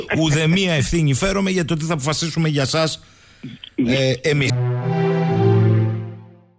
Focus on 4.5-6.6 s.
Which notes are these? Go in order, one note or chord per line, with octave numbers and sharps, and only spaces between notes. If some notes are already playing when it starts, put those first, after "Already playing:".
Already playing: B2
C3 E3 G4
A2 F3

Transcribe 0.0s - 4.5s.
ουδεμία ευθύνη φέρομαι για το τι θα αποφασίσουμε για σας ε, εμείς.